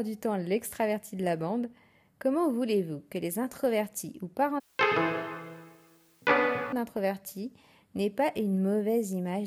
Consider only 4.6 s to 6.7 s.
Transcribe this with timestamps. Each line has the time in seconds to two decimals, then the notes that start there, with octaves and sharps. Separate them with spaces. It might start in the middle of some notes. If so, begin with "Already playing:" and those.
4.79 G#4 A4 C5
4.96 E3
6.27 B3 C#4 D4 B4